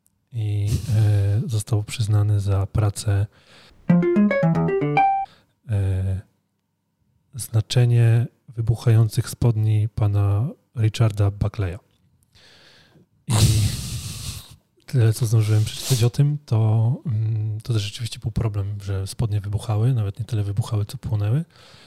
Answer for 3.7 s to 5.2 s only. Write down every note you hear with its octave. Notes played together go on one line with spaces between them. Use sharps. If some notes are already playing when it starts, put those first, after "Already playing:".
F3
F4
G#3
C#5
E3
E2
G4
D3
G5